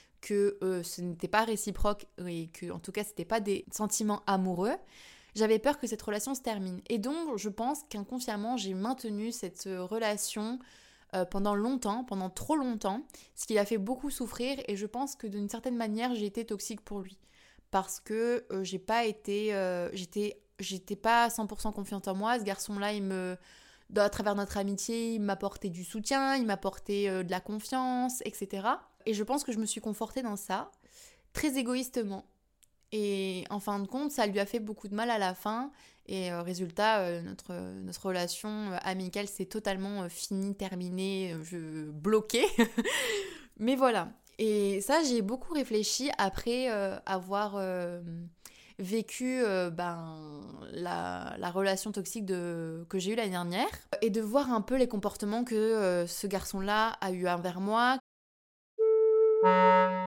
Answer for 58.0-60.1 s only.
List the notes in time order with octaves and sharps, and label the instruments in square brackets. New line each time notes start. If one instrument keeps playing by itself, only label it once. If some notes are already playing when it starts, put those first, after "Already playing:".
[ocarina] A4
[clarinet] F#3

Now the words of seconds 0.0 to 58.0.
que euh, ce n'était pas réciproque et que en tout cas c'était pas des sentiments amoureux, j'avais peur que cette relation se termine. Et donc je pense qu'inconsciemment j'ai maintenu cette relation euh, pendant longtemps, pendant trop longtemps, ce qui l'a fait beaucoup souffrir et je pense que d'une certaine manière j'ai été toxique pour lui parce que euh, j'ai pas été j'étais j'étais pas 100% confiante en moi, ce garçon là il me à travers notre amitié, il m'apportait du soutien, il m'apportait de la confiance, etc. Et je pense que je me suis confortée dans ça, très égoïstement. Et en fin de compte, ça lui a fait beaucoup de mal à la fin. Et euh, résultat, euh, notre, notre relation euh, amicale s'est totalement finie, terminée, bloquée. Mais voilà. Et ça, j'ai beaucoup réfléchi après avoir vécu euh, ben, la, relation toxique que j'ai eue l'année dernière et de voir un peu les comportements que euh, ce garçon-là a eu envers moi,